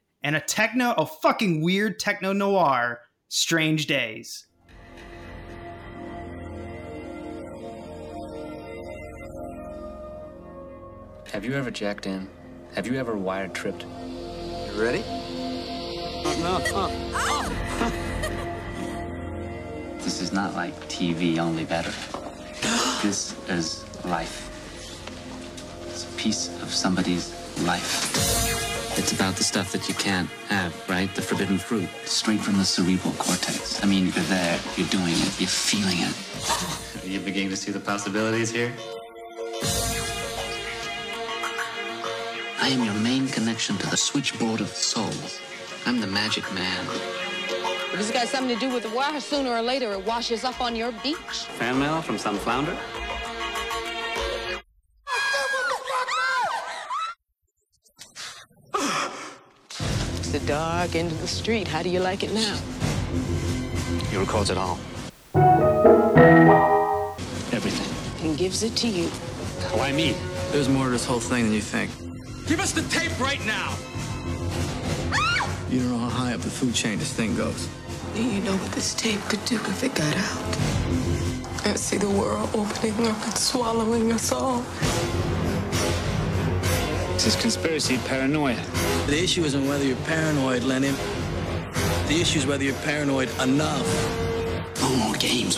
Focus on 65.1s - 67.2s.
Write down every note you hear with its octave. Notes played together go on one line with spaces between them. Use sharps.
A1 D2 F#4 F#5
A3 D#5
A3 A#3 E4 F4 G#4
E2 E3 B4 E5 F5 A#6
G#4 D#5 G5 A#5 B5 D6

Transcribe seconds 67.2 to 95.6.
Everything. And gives it to you. Why me? There's more to this whole thing than you think. Give us the tape right now. You don't know how high up the food chain this thing goes. Do you know what this tape could do if it got out? I see the world opening up and swallowing us all. This is conspiracy paranoia. The issue isn't whether you're paranoid, Lennon. The issue is whether you're paranoid enough. No more games.